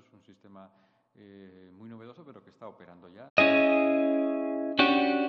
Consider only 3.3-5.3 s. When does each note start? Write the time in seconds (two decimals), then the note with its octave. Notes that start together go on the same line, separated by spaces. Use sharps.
3.38 C#4 E4 G#4 D#5
4.79 C#4 D4 F#4 G4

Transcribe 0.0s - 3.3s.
Es un sistema muy novedoso, pero que está operando ya.